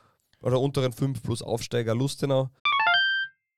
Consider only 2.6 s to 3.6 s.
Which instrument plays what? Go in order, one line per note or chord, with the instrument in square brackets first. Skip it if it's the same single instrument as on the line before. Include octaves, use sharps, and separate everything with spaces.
[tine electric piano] D6
C#6
A5
F5
G6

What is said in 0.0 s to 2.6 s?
Oder unteren fünf plus Aufsteiger Lustenau.